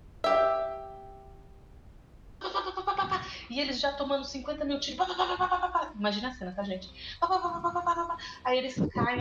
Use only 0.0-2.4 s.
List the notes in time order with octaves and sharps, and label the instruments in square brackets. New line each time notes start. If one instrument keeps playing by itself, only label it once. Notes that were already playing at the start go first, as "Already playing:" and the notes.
[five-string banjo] G4 E5